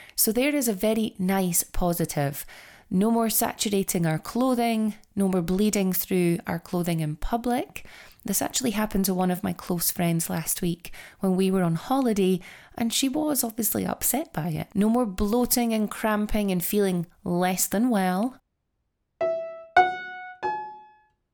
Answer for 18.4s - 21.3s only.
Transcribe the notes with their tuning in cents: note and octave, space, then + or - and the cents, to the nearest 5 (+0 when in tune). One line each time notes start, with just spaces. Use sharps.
E5 -5
F#5 -15
G#5 +45